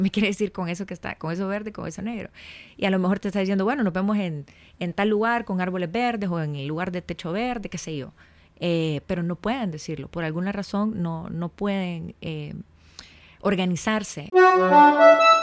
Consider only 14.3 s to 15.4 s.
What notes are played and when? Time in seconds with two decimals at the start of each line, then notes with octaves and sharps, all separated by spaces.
14.35 F#4
14.56 F#3
14.70 D4
14.99 E5
15.19 E6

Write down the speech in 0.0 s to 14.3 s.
me quiere decir con eso que está, con eso verde con eso negro? Y a lo mejor te está diciendo, bueno, nos vemos en, en tal lugar con árboles verdes o en el lugar de techo verde, qué sé yo. Eh, pero no pueden decirlo, por alguna razón no, no pueden organizarse